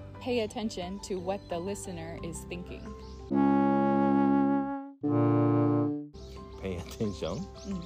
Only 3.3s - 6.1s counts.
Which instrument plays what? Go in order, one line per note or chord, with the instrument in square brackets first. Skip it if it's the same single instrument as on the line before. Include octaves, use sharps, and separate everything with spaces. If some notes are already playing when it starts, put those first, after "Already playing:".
[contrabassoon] C#2 [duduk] C#4
[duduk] A#2 [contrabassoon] D3